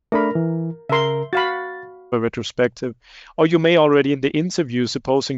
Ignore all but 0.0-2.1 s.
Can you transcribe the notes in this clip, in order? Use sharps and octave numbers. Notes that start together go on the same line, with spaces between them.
A3 D4 A#4 B5
E3
C#3 A#4 E5 C6
F#4 F5 B5 A6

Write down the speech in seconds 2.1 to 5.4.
a retrospective. Or you may already in the interview, supposing